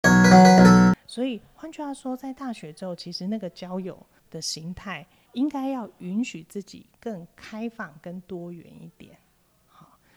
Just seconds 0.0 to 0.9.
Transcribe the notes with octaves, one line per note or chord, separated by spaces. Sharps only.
B1 C#5
B4
F#3
B4
B1
A4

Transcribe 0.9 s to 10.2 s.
所以换句话说，在大学之后，其实那个交友的形态应该要允许自己更开放、更多元一点。好，